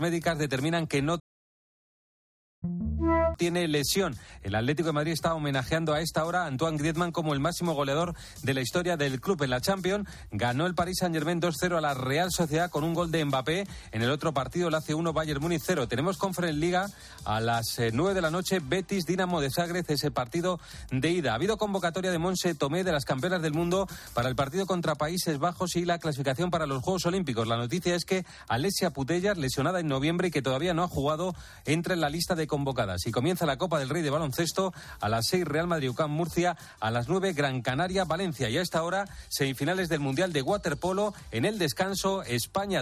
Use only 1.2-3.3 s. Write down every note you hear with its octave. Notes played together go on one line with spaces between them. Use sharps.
F3
D#2 A3
E4 E5